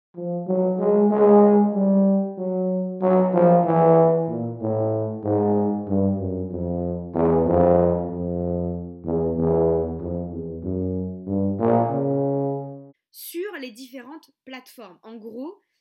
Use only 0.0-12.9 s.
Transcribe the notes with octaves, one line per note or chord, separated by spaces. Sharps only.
F3
F#3
G#3
G#3
G3
F#3
F#3
F3
E3
A#2
A2
G#2
G2
F#2
F2
E2
F2
F2
E2
E2
F2
E2
F#2
G2
A#2
C#3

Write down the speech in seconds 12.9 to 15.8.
sur les différentes plateformes. En gros,